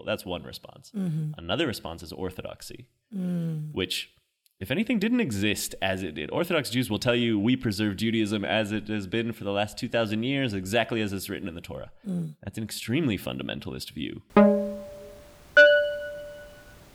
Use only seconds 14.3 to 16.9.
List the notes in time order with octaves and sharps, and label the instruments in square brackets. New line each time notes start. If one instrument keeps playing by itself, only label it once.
[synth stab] G#3 [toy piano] D5
[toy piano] D5 [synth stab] F#6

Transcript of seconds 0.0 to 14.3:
That's one response. Mm-hmm. Another response is orthodoxy, mm. which, if anything, didn't exist as it did. Orthodox Jews will tell you we preserve Judaism as it has been for the last 2,000 years, exactly as it's written in the Torah. Mm. That's an extremely fundamentalist view.